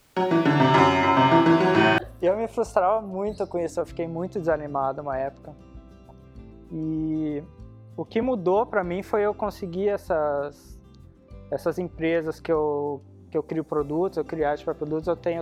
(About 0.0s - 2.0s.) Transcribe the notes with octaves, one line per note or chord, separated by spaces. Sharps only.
F#3
E3
D3
C3
F#2
F#2
C3
E3
E3
F#3
A2